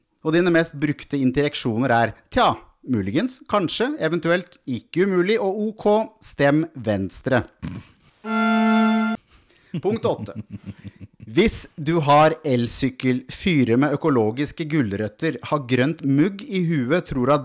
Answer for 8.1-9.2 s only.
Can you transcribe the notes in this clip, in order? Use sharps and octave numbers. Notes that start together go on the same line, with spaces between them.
A3 F5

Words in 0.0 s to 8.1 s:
og dine mest brukte interaksjoner er tja, muligens, kanskje, eventuelt, ikke umulig og ok, stem Venstre.